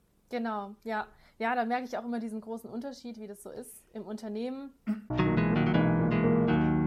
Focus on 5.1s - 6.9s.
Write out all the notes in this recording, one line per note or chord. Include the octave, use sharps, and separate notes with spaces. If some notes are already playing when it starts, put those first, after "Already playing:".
Already playing: B1
D#3 F#3
A#2
E3 G#3
A#2
D#3 F#3
F#3
B1 E3 G#3
A#2
E3 G#3
A#3
D#2 D#3 F#3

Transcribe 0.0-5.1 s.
Genau, ja. Ja, da merke ich auch immer diesen großen Unterschied, wie das so ist im Unternehmen.